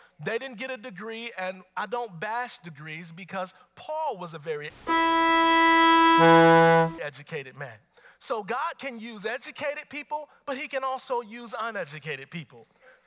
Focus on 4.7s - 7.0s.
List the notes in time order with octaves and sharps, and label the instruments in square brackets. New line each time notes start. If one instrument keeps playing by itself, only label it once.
[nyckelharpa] E4 E5
[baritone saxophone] E3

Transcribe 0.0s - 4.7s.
They didn't get a degree, and I don't bash degrees because Paul was a very